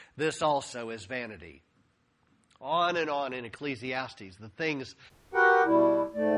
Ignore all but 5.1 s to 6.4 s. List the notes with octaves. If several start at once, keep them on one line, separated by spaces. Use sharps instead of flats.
F#4 G4 A#4 B4 F#5 G5
B2 G3 E4
G#2 A3 D5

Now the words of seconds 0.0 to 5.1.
This also is vanity. On and on in Ecclesiastes, the things